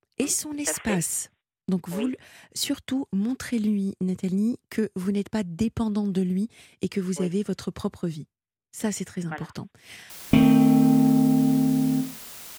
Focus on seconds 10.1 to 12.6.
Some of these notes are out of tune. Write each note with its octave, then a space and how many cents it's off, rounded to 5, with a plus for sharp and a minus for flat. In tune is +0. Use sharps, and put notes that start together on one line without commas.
D#3 +0 A3 +25 C4 +0